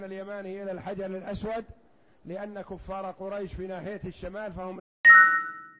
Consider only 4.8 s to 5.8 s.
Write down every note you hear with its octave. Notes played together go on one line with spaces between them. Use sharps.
E6 F#6 A#6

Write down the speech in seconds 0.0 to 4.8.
اليماني إلى الحجر الأسود لأن كفار قريش في ناحية الشمال فهم